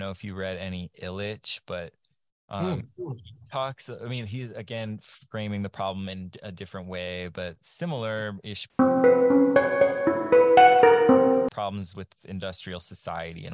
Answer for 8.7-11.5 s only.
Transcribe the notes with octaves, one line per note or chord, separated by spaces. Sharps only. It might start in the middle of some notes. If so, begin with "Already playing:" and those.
C4
B4
C#4
C#5
C#5
E4
B4
F#5
A#4
C4